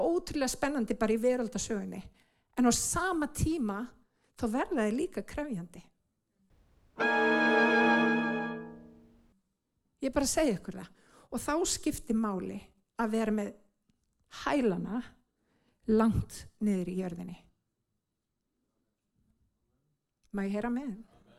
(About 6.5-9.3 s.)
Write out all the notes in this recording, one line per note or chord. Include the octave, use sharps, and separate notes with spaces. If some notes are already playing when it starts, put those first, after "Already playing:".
E3 A#3 D#4 A4 D5 G#5